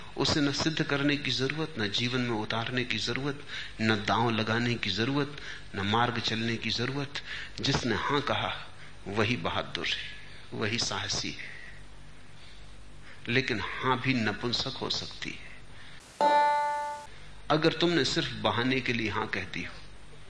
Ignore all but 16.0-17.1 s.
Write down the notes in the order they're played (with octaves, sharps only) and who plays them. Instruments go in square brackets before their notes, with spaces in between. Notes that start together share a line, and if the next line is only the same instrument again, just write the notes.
[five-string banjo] D4